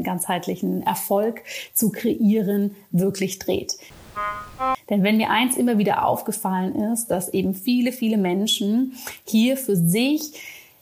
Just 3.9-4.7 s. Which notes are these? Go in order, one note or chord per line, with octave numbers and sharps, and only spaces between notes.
G#3
C4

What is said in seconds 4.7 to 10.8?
Denn wenn mir eins immer wieder aufgefallen ist, dass eben viele, viele Menschen hier für sich